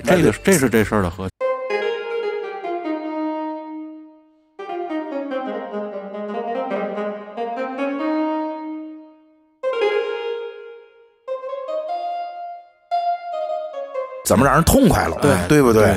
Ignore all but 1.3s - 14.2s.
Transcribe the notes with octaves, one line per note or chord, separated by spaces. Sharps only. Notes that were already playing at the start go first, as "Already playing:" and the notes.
C5
G#4
A#4
A#4
G#4
G4
F4
D#4
D#4
G4
F4
D#4
C#4
C4
G#3
A#3
G#3
G3
G#3
G#3
A#3
A#3
C4
G3
G#3
G#3
A#3
C4
C#4
D#4
C5
A#4
G#4
A#4
C5
C5
C#5
D#5
F5
F5
D#5
F5
D#5
C#5
C5